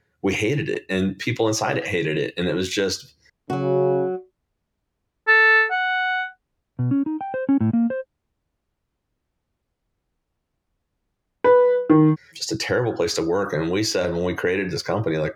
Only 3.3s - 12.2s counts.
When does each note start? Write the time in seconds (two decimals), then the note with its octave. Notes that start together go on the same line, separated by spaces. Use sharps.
3.50 C#3 F#3 F#4
5.28 A4
5.71 F#5
6.79 B2
6.91 C#4
7.06 D#4
7.21 G5
7.34 C5
7.49 C#4
7.61 A2
7.73 A#3
7.90 C5
11.44 B4
11.90 D#3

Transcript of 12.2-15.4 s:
just a terrible place to work. And we said when we created this company, like